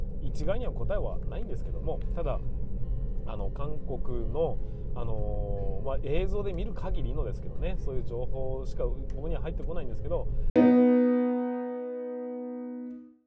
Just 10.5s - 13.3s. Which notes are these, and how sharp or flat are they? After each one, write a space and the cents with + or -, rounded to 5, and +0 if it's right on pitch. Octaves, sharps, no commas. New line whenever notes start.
B3 +0 D#4 +0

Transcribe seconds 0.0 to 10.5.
一概には答えはないんですけどもただあの韓国の、あのー、まあ、映像で見る限りのですけどねそういう情報しか僕には入ってこないんですけど